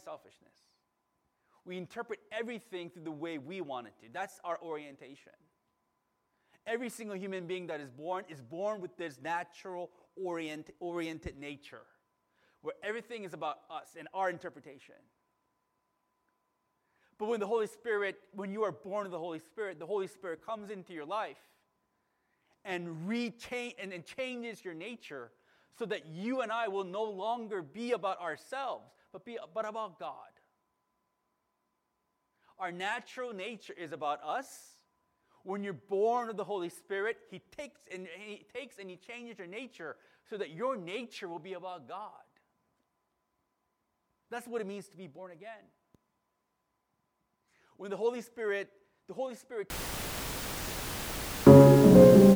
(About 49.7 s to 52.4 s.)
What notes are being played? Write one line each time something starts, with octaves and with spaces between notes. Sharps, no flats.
C#3
B1
C5
G3